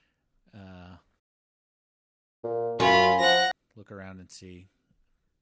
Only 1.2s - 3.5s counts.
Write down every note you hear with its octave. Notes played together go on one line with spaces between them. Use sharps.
A#2
F#2 C#4 F4 B5
F3 F#5 A#6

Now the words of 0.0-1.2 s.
uh,